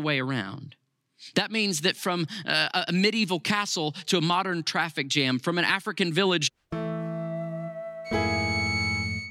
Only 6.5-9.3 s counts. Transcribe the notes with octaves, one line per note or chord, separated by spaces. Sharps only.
E3 A3 E5
F2 G#2 A3 A#3 E4 G#4 C#7